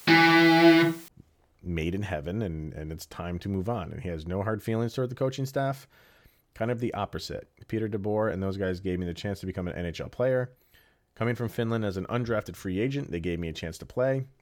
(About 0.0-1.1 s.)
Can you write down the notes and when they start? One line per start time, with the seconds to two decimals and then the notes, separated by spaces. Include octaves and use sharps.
0.08 E3